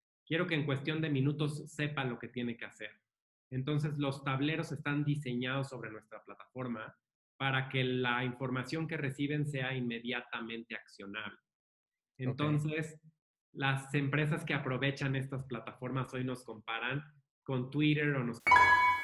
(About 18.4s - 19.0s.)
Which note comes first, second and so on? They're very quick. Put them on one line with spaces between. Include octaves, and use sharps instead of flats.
C#7 B5 G#6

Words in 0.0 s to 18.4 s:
quiero que en cuestión de minutos sepa lo que tiene que hacer. Entonces, los tableros están diseñados sobre nuestra plataforma para que la información que reciben sea inmediatamente accionable. Entonces, las empresas que aprovechan estas plataformas hoy nos comparan con Twitter o nos